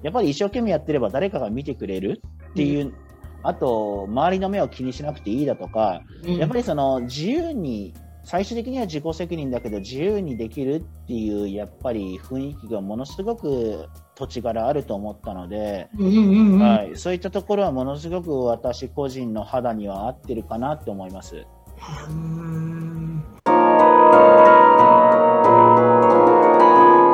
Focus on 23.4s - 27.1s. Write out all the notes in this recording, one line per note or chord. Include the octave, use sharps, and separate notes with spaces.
F3 A#3 D#4 A#4 C#5
B4 D#5
C#3 G#3 D#4 C#5 F5
B4
A#4 C#5
B2 F#3 A#3 B4 D#5
A#4 C#5
A#2 F#3 A#3 G#4 B4
G#4 B4
C#5
F3 A#3 D#4 G#4 B4
F#4 A#4
A#4 C#5
A#5
G#5 B5
C#3 F3 B3